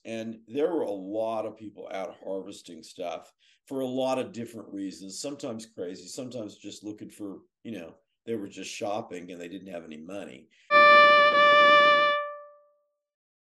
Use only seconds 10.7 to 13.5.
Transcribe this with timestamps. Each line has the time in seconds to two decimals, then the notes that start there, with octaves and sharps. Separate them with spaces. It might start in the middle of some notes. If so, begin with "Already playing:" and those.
Already playing: D5
11.36 D5